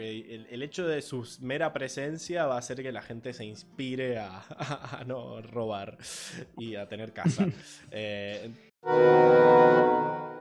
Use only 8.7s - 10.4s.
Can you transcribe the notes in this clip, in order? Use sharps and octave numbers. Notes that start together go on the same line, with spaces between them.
F2 B2 D#3 F#4 A#4 B4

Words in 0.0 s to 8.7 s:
que el, el hecho de su mera presencia va a hacer que la gente se inspire a, a no robar y a tener casa. Eh,